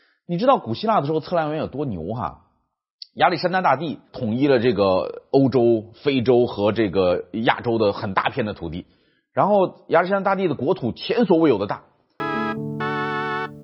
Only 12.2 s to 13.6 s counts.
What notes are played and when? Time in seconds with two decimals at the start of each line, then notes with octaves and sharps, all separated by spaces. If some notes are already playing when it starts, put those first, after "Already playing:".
Already playing: D3 A3 D4 E4 G#4 A4
12.34 A3
12.57 D3
12.80 D4 F#4 A4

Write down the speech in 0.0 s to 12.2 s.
你知道古希腊的时候测量员有多牛哈？亚历山大大帝统一了这个欧洲、非洲和这个亚洲的很大片的土地，然后亚历山大大帝的国土前所未有的大，